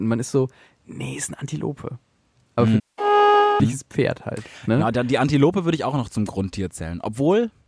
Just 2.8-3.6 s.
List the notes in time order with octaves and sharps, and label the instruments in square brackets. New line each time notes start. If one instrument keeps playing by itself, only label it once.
[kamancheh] G#4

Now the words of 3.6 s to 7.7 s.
dich ist Pferd halt. Ne? Ja, die Antilope würde ich auch noch zum Grundtier zählen. Obwohl,